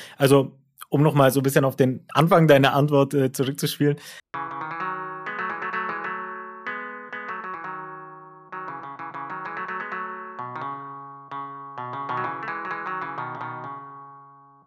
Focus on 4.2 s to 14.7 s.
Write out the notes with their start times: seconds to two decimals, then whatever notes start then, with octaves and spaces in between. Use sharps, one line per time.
4.34 C#3 E3
4.51 C#3
4.61 D#3
4.71 E3
4.80 D#3 F#3
5.26 G#3 B3
5.39 F#3 A3
5.50 E3 G#3
5.62 F#3 A3
5.73 F#3 A3
5.89 E3 G#3
6.04 F#3 A3
6.67 G#3 B3
7.13 G#3 B3
7.29 F#3 A3
7.44 F#3
7.54 E3
7.64 D#3 F#3
8.52 D#3 F#3
8.68 C#3 E3
8.83 C#3
8.99 C#3 E3
9.14 C#3 E3
9.30 D#3 F#3
9.45 E3 G#3
9.57 F#3 A3
9.68 F#3 A3
9.80 G#3 B3
9.92 F#3 A3
10.39 B2
10.56 D#3
10.62 C#3
11.31 C#3
11.78 B2
11.93 C#3
12.09 B2 D#3
12.17 F#3
12.24 C#3 E3
12.43 A3
12.48 E3 G#3
12.65 F#3
12.71 E3 G#3
12.86 D#3 F#3
13.02 C#3 E3
13.18 B2 D#3
13.35 C#3
13.41 B2 D#3
13.64 C#3